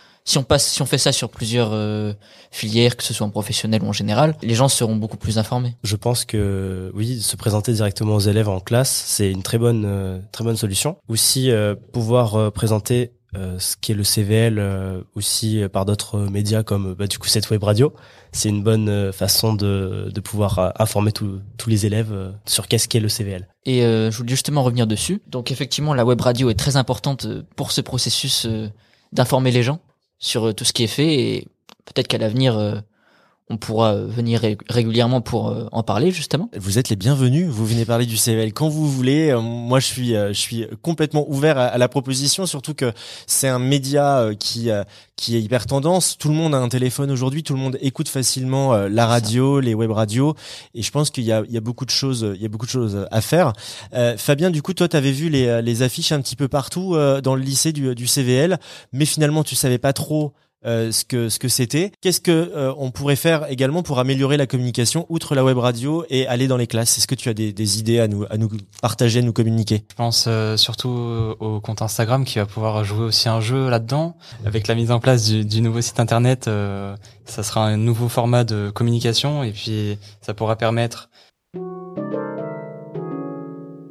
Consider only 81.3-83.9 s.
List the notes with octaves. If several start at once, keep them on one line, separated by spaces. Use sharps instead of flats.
F3 F#4
C#3 G#3 D#4 D5
D#4 A4 A#4 C5 D5
D#3 A#4 E5
D3 E3 F#4 G#4
C#4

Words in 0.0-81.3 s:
Si on passe si on fait ça sur plusieurs euh, filières que ce soit en professionnel ou en général, les gens seront beaucoup plus informés. Je pense que oui, se présenter directement aux élèves en classe, c'est une très bonne euh, très bonne solution. Aussi euh, pouvoir présenter euh, ce qui est le CVL euh, aussi euh, par d'autres médias comme bah, du coup cette web radio. C'est une bonne façon de, de pouvoir informer tous les élèves sur qu'est-ce qu'est le CVL. Et je voulais justement revenir dessus. Donc effectivement, la web radio est très importante pour ce processus d'informer les gens sur tout ce qui est fait et peut-être qu'à l'avenir on pourra venir régulièrement pour euh, en parler justement. Vous êtes les bienvenus. Vous venez parler du CVL quand vous voulez. Euh, moi, je suis, euh, je suis complètement ouvert à, la proposition, surtout que c'est un média qui qui est hyper tendance. Tout le monde a un téléphone aujourd'hui. Tout le monde écoute facilement la radio, les web radios, et je pense qu'il y a, il y a beaucoup de choses, il y a beaucoup de choses à faire. Fabien, du coup, toi, tu avais vu les, les affiches un petit peu partout dans le lycée du, du CVL, mais finalement, tu savais pas trop euh, ce que ce que c'était. Qu'est-ce que euh, on pourrait faire également pour améliorer la communication outre la web radio et aller dans les classes? Est-ce que tu as des, des, idées à nous à nous partager, à nous communiquer? Je pense euh, surtout au compte Instagram qui va pouvoir jouer aussi un jeu là-dedans avec la mise en place du, du nouveau site internet. ça sera un nouveau format de communication et puis ça pourra permettre